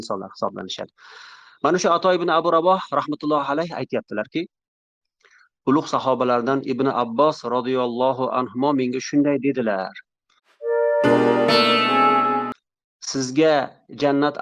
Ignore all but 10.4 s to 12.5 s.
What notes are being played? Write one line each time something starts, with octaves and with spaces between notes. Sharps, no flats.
A#4 D5
B2 G#3 D4 F4 G4
A3 A#3 D#4
C4 G#4